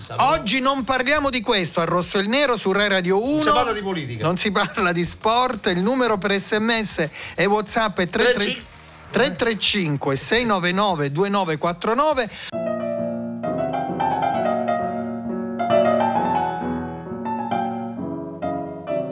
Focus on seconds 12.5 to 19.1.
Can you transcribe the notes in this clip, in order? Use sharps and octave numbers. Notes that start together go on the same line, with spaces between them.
A#2 F3 E5
D#5
D5 E5
A#2 F3
E2 C3 D#3 F#3 D#5 F5
E5 F#5
F5 G5
E2 C3 D#3 F#3
G5 A5
F#5 G#5
F5 G5
A#2 F#3 E5 F#5
D#5 F5
D#5 F5
A#2 F#3
A#2 F#3
F5
A#2 F#3 D5 E5
D#5 F5
G5 A5
E2 B2 F#3 G#5
A5
F#5 G#5
E2 B2 F#3
A#2 F#3
A5
G#5
A#2 F#3 F5 G5
F#2 C#3 E3
F#2 C#3 E3 D#5 F5
C3 D#3 F#3 D5 E5